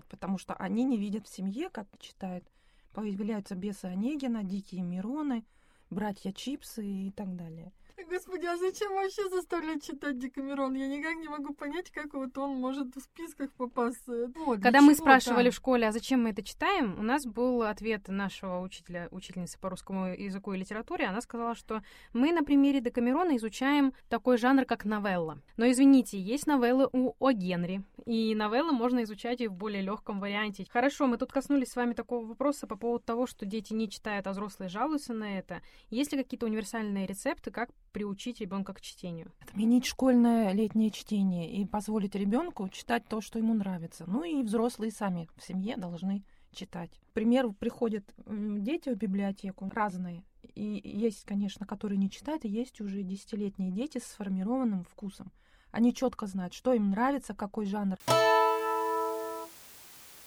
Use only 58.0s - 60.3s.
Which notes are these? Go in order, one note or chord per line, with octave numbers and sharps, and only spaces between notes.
E4 A4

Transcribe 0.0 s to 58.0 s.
Потому что они не видят в семье, как читают. Появляются бесы Онегина, дикие Мироны, братья чипсы и так далее. Господи, а зачем вообще заставлять читать Декамерон? Я никак не могу понять, как вот он может в списках попасться. Вот, Когда мы спрашивали в школе, а зачем мы это читаем, у нас был ответ нашего учителя, учительницы по русскому языку и литературе. Она сказала, что мы на примере Декамерона изучаем такой жанр, как новелла. Но извините, есть новеллы у О. Генри, и новеллы можно изучать и в более легком варианте. Хорошо, мы тут коснулись с вами такого вопроса по поводу того, что дети не читают, а взрослые жалуются на это. Есть ли какие-то универсальные рецепты, как приучить ребенка к чтению. Отменить школьное летнее чтение и позволить ребенку читать то, что ему нравится. Ну и взрослые сами в семье должны читать. К примеру, приходят дети в библиотеку разные. И есть, конечно, которые не читают, и есть уже десятилетние дети с сформированным вкусом. Они четко знают, что им нравится, какой жанр.